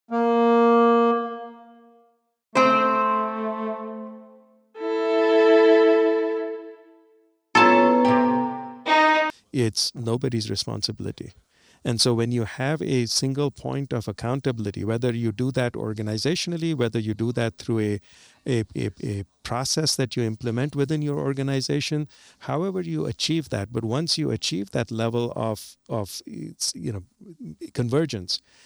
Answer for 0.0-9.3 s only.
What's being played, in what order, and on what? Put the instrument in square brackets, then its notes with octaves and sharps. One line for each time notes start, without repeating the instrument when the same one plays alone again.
[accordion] A#3
[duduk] A3 [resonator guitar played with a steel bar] C4 C5
[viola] E4 A4
[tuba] B3 [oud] C#4 E4 F4 [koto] A4 A5 [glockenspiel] A#5
[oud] C3 G4
[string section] D#4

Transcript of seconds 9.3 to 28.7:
it's nobody's responsibility. And so when you have a single point of accountability, whether you do that organizationally, whether you do that through a, a, a, a, process that you implement within your organization, however you achieve that, but once you achieve that level of, of you know, convergence,